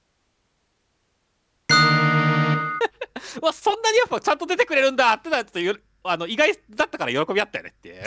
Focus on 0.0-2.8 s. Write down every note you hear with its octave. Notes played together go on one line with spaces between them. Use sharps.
D3 D#3 A#3 D#6 F#6 C7